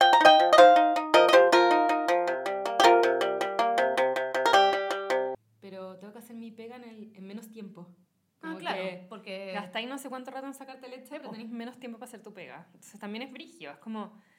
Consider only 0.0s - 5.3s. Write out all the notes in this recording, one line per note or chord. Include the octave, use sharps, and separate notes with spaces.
F3 G5
A#5
D#4 D#5 G5
F3
D#5
D#4 C5 F5
D#4
D#4
F3 A#4 D#5
D#5
F3 G4 C5
F3 F4 A#4
D#4
D#4
F3
C3
G3
A#3
G4
C3 F4 A#4
C3
G3
G3
A#3
C3
C3
C3
C3
A#4
G3 G4
G3
G3
C3